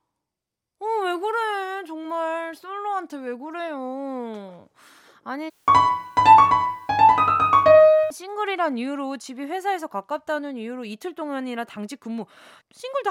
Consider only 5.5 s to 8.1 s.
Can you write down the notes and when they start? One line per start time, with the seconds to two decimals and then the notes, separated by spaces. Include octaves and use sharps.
5.68 C#6
5.75 B5
6.17 B5
6.26 A5
6.38 C#6
6.51 B5
6.89 G#5
6.99 A5
7.09 B5
7.18 D#6
7.28 E6
7.40 D#6
7.53 C#6
7.66 D#5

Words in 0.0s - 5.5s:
어, 왜 그래. 정말 솔로한테 왜 그래요. 아니,